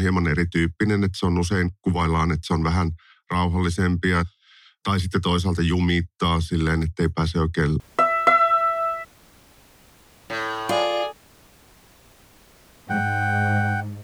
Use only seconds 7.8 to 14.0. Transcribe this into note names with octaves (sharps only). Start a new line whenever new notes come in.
E5
E5
A2
F4 G#4 D5
G#2 F#5 G5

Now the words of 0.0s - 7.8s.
hieman erityyppinen, että se on usein kuvaillaan, että se on vähän rauhallisempia, tai sitten toisaalta jumittaa silleen, että ei pääse oikein